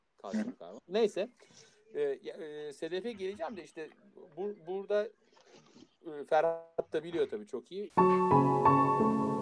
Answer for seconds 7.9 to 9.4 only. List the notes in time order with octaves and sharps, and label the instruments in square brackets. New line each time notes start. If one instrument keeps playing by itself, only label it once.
[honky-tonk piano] F#3 A5 C#6
C#3 G#5 B5
C#3 A5 C#6
A3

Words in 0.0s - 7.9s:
kalsiyum karbonat. Neyse e, e, Sedef'e geleceğim de işte bu, burada Ferhat da biliyor tabii çok iyi.